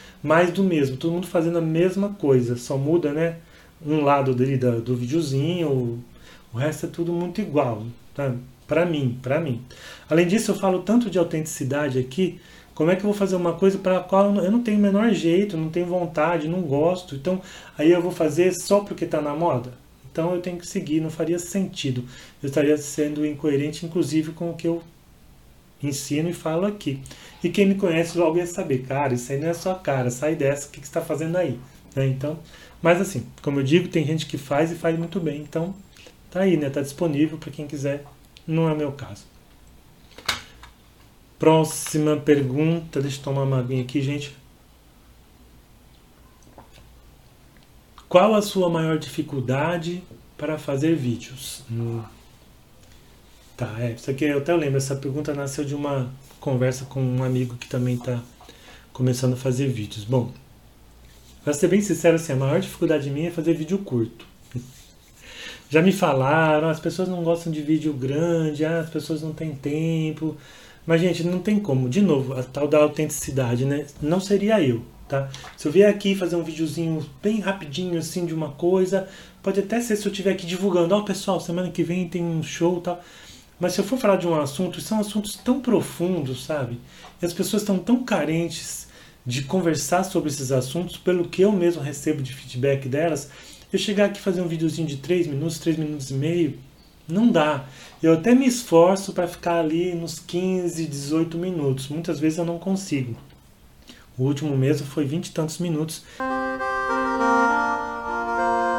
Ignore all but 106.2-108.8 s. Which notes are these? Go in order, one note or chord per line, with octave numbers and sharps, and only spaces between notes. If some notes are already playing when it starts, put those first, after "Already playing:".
Already playing: C4 C5
G4
G4 C5
C4 A#4
C5
A#4
A#3 A#4
D4
A#3
F4
A#4
A#3 C5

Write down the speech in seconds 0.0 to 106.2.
mais do mesmo. Todo mundo fazendo a mesma coisa, só muda, né? um lado dele do, do videozinho, o resto é tudo muito igual, tá? Para mim, para mim. Além disso, eu falo tanto de autenticidade aqui, como é que eu vou fazer uma coisa para a qual eu não tenho o menor jeito, não tenho vontade, não gosto, então aí eu vou fazer só porque está na moda? Então eu tenho que seguir, não faria sentido. Eu estaria sendo incoerente, inclusive, com o que eu ensino e falo aqui. E quem me conhece logo ia saber, cara, isso aí não é sua cara, sai dessa, o que, você está fazendo aí? Né? Então, mas assim, como eu digo, tem gente que faz e faz muito bem. Então, tá aí, né? Tá disponível para quem quiser. Não é meu caso. Próxima pergunta. Deixa eu tomar uma aguinha aqui, gente. Qual a sua maior dificuldade para fazer vídeos? Hum. Tá, é, isso aqui eu até lembro, essa pergunta nasceu de uma conversa com um amigo que também está começando a fazer vídeos. Bom, para ser bem sincero, assim, a maior dificuldade minha é fazer vídeo curto. Já me falaram, as pessoas não gostam de vídeo grande, ah, as pessoas não têm tempo. Mas, gente, não tem como. De novo, a tal da autenticidade, né? Não seria eu, tá? Se eu vier aqui fazer um videozinho bem rapidinho, assim, de uma coisa, pode até ser se eu estiver aqui divulgando, ó, oh, pessoal, semana que vem tem um show e tal. Mas se eu for falar de um assunto, são assuntos tão profundos, sabe? E as pessoas estão tão carentes de conversar sobre esses assuntos, pelo que eu mesmo recebo de feedback delas, eu chegar aqui fazer um videozinho de 3 minutos, 3 minutos e meio, não dá. Eu até me esforço para ficar ali nos 15, 18 minutos. Muitas vezes eu não consigo. O último mesmo foi 20 e tantos minutos.